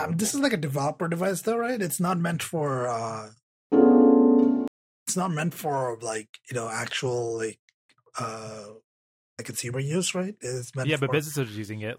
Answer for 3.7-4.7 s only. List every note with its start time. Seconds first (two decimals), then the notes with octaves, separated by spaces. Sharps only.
3.72 A3 B3 C#4 D4 F4 G#4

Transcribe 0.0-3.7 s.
um, this is like a developer device, though, right? It's not meant for. uh